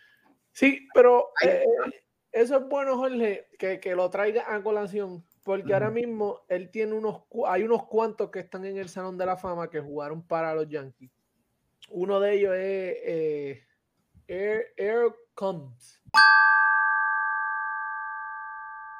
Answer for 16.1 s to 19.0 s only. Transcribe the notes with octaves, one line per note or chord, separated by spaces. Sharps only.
A5 D6 G6 G#6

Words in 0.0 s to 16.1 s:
Sí, pero eh, eso es bueno, Jorge, que, que lo traiga a colación, porque ahora mismo él tiene unos, hay unos cuantos que están en el Salón de la Fama que jugaron para los Yankees. Uno de ellos es eh, Air, Air Combs.